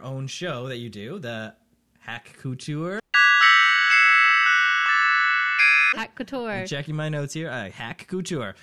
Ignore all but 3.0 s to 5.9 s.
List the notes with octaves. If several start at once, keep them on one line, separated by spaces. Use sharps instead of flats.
D6 F#6 G#6 B6 F7
E6 G6 A#6 B6 C#7 F#7
C7 C#7 E7
F#6
D6 A6
G#6 C7 D7 D#7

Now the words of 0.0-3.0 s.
own show that you do, the Hack Couture.